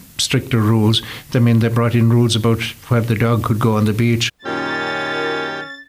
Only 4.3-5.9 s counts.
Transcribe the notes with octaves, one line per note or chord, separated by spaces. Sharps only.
F#2 A#2 D#3 C#4 G4 A6